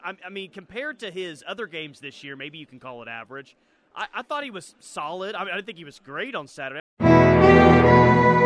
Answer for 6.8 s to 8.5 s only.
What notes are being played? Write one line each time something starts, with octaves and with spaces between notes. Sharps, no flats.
E2 B2 A3 E4
G4
B4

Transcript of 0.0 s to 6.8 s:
I, I mean, compared to his other games this year, maybe you can call it average. I, I thought he was solid. I, mean, I didn't think he was great on Saturday.